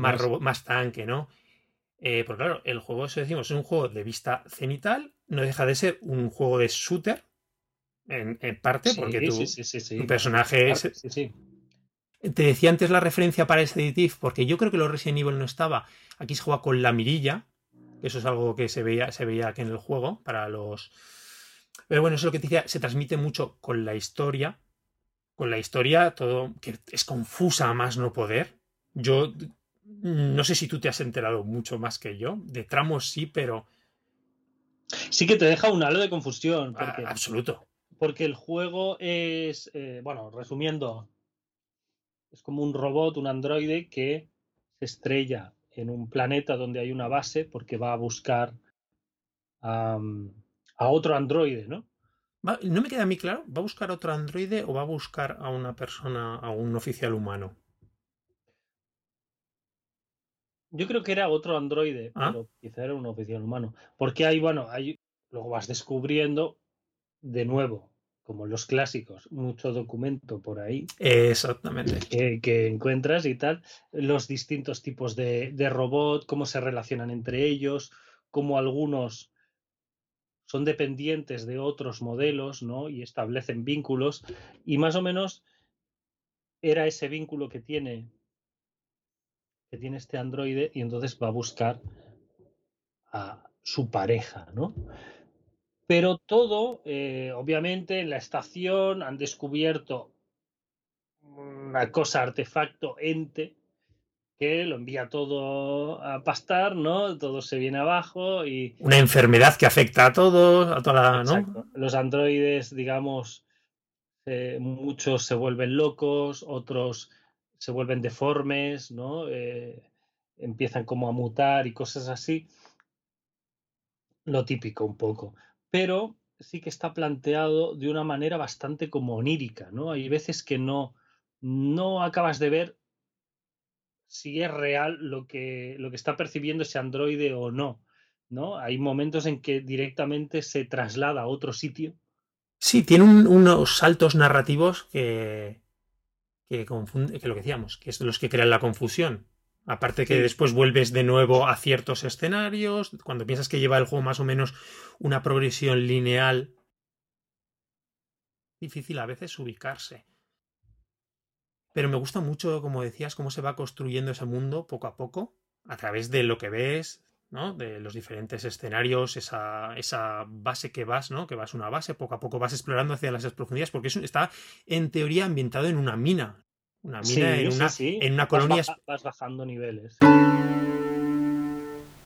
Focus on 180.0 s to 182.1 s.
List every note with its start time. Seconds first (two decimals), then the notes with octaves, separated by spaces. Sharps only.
180.01 D3 C#4 B4 A5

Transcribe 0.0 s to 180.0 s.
Más, más tanque, ¿no? Eh, porque claro, el juego, eso decimos, es un juego de vista cenital, no deja de ser un juego de shooter, en, parte, porque tu, personaje es... Te decía antes la referencia para este editif, porque yo creo que los Resident Evil no estaba. Aquí se juega con la mirilla, eso es algo que se veía, se veía aquí en el juego, para los... Pero bueno, eso es lo que te decía, se transmite mucho con la historia, con la historia, todo que es confusa a más no poder. Yo no sé si tú te has enterado mucho más que yo. De tramos sí, pero. Sí que te deja un halo de confusión. Ah, absoluto. Porque el juego es. Eh, bueno, resumiendo. Es como un robot, un androide que se estrella en un planeta donde hay una base porque va a buscar a otro androide, ¿no? No me queda a mí claro, ¿va a buscar otro androide o va a buscar a una persona, a un oficial humano? Yo creo que era otro androide, ah. pero quizá era un oficial humano. Porque hay, bueno, hay, luego vas descubriendo de nuevo, como los clásicos, mucho documento por ahí. Exactamente. Que, encuentras y tal, los distintos tipos de, de, robot, cómo se relacionan entre ellos, cómo algunos son dependientes de otros modelos, ¿no? Y establecen vínculos. Y más o menos era ese vínculo que tiene que tiene este androide y entonces va a buscar a su pareja, ¿no? Pero todo, eh, obviamente, en la estación han descubierto una cosa, artefacto, ente, que lo envía todo a pastar, ¿no? Todo se viene abajo y... Una enfermedad que afecta a todos, a toda ¿no? Los androides, digamos, eh, muchos se vuelven locos, otros se vuelven deformes, ¿no? Eh, empiezan como a mutar y cosas así. Lo típico un poco. Pero sí que está planteado de una manera bastante como onírica, ¿no? Hay veces que no, no acabas de ver si es real lo que, lo que está percibiendo ese androide o no, ¿no? Hay momentos en que directamente se traslada a otro sitio. Sí, tiene unos saltos narrativos que, que, confunde, que lo que decíamos, que es los que crean la confusión. Aparte que después vuelves de nuevo a ciertos escenarios, cuando piensas que lleva el juego más o menos una progresión lineal, difícil a veces ubicarse. Pero me gusta mucho, como decías, cómo se va construyendo ese mundo poco a poco. a través de lo que ves, ¿no? De los diferentes escenarios, esa, esa base que vas, ¿no? Que vas una base, poco a poco vas explorando hacia las profundidades, porque eso está en teoría ambientado en una mina. Una mina en, una, en una colonia. Vas, bajando niveles.